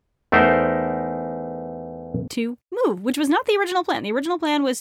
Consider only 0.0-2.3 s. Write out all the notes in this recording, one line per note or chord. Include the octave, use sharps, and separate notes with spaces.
E2 A3 D#4 A#4 C5